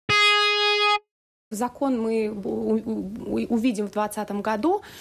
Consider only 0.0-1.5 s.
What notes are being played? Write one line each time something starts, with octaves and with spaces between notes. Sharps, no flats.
G#4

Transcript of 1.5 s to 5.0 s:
Закон мы увидим в 2020 году.